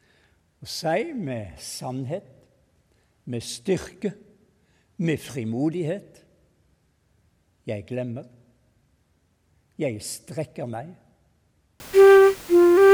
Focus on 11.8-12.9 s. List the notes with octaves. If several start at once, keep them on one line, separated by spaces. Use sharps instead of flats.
G4
F4
G4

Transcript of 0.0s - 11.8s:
og si med sannhet, med styrke, med frimodighet Jeg glemmer. Jeg strekker meg.